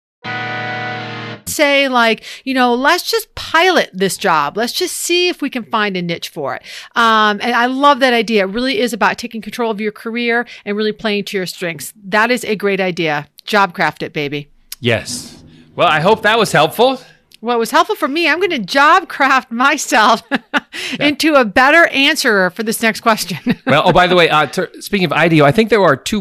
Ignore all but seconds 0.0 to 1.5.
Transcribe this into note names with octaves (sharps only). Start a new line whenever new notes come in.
A#2 D#3 G#3 D4 B4 F#5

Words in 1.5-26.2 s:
say, like, you know, let's just pilot this job. Let's just see if we can find a niche for it. Um, and I love that idea. It really is about taking control of your career and really playing to your strengths. That is a great idea. Job craft it, baby. Yes. Well, I hope that was helpful. Well, it was helpful for me. I'm going to job craft myself into a better answerer for this next question. well, oh, by the way, uh, t- speaking of IDEO, I think there are two